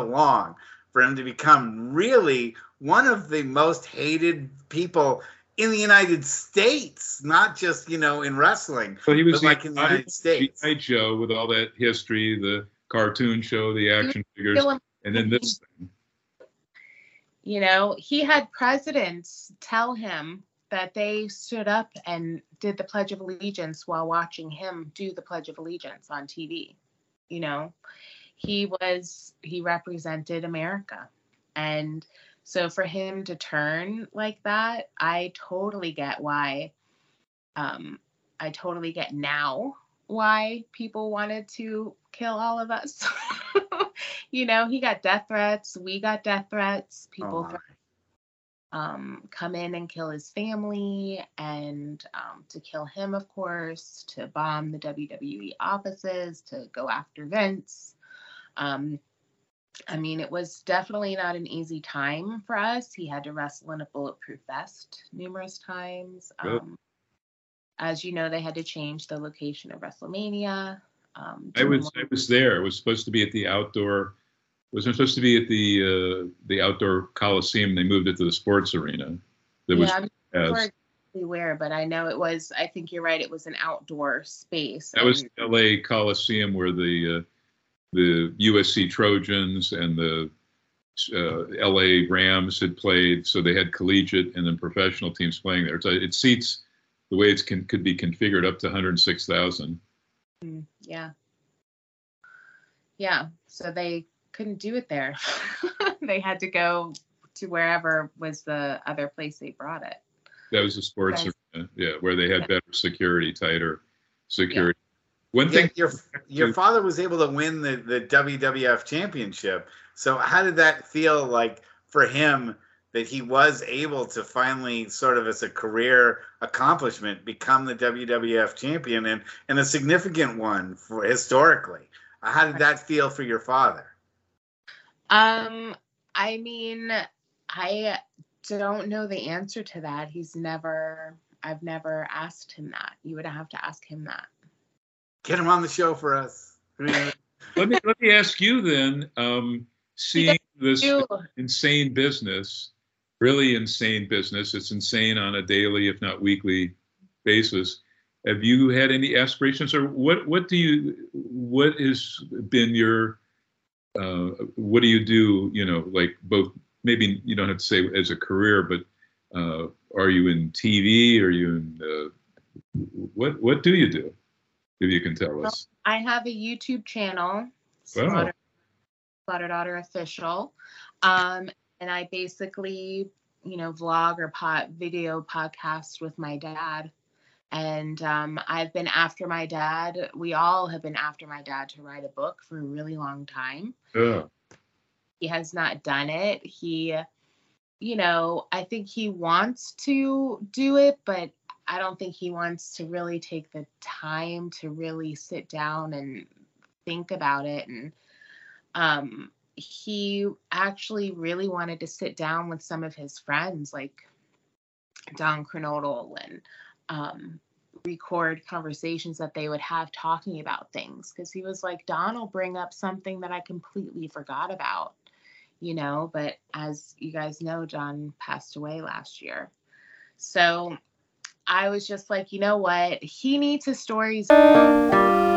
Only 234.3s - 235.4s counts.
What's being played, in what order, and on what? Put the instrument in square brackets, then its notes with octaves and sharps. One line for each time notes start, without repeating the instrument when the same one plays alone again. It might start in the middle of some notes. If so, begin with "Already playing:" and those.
Already playing: [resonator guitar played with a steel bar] D4 [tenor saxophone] D#4
[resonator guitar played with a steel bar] A#3
[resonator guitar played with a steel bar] G3 [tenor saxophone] F4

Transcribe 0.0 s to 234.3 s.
long for him to become really one of the most hated people in the United States, not just you know in wrestling. So he was but like in the United States. G.I. Joe with all that history, the cartoon show, the action figures, and then this thing. You know, he had presidents tell him that they stood up and did the Pledge of Allegiance while watching him do the Pledge of Allegiance on TV. You know, he was he represented America, and so for him to turn like that, I totally get why. Um, I totally get now why people wanted to kill all of us. you know, he got death threats. We got death threats. People oh um, come in and kill his family and um, to kill him, of course, to bomb the WWE offices, to go after Vince. Um, I mean, it was definitely not an easy time for us. He had to wrestle in a bulletproof vest numerous times. Um, as you know, they had to change the location of WrestleMania. Um, I was I was there. It was supposed to be at the outdoor. Was it supposed to be at the uh, the outdoor coliseum? They moved it to the sports arena. That yeah, was I'm sure exactly where, but I know it was. I think you're right. It was an outdoor space. That was the L.A. Coliseum where the uh, the USC Trojans and the uh, LA Rams had played, so they had collegiate and then professional teams playing there. So it seats the way it's can, could be configured up to 106,000. Mm, yeah. Yeah. So they couldn't do it there. they had to go to wherever was the other place they brought it. That was a sports arena, yeah, where they had better security, tighter security. One thing your your father was able to win the, the WWF championship. So how did that feel like for him that he was able to finally sort of as a career accomplishment become the WWF champion and, and a significant one for historically. How did that feel for your father? Um I mean I don't know the answer to that. He's never I've never asked him that. You would have to ask him that get him on the show for us. let me let me ask you then. Um, seeing this insane business, really insane business. It's insane on a daily, if not weekly, basis. have you had any aspirations, or what? What do you? What has been your? Uh, what do you do? You know, like both. Maybe you don't have to say as a career, but uh, are you in TV? Are you in? Uh, what What do you do? If you can tell us. I have a YouTube channel, Slaughter, Slaughter Daughter Official, um, and I basically, you know, vlog or pot video podcast with my dad. And um, I've been after my dad. We all have been after my dad to write a book for a really long time. Yeah. He has not done it. He, you know, I think he wants to do it, but I don't think he wants to really take the time to really sit down and think about it. And um, he actually really wanted to sit down with some of his friends, like Don Kernodle, and um, record conversations that they would have talking about things. Because he was like, Don will bring up something that I completely forgot about, you know. But as you guys know, Don passed away last year. So I was just like, you know what? He needs his stories